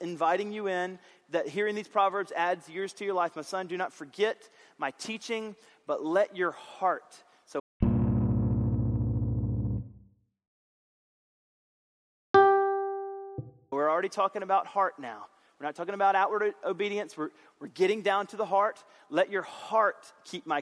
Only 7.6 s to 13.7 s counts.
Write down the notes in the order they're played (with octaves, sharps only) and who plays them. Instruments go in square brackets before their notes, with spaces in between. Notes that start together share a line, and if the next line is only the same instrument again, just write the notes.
[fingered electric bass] C2 G2 A#2
[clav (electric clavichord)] G4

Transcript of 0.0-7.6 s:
inviting you in that hearing these Proverbs adds years to your life. My son, do not forget my teaching, but let your heart. So